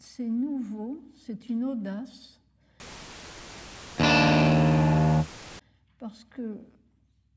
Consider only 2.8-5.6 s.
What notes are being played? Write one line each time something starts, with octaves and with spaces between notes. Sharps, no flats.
D#2 D4